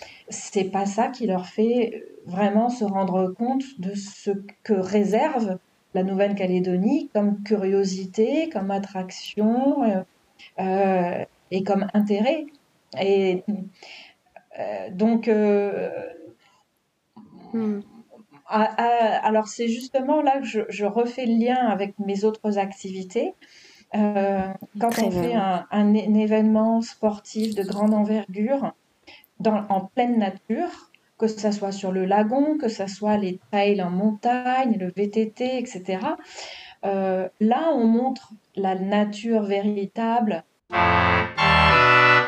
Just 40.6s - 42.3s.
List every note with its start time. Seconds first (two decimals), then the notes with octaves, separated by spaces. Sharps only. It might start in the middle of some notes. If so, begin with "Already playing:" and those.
40.72 F2 A2 F3 A3
41.37 D#2 G3 A5 C6 C#6 F6
41.69 B2 D4 B4 E5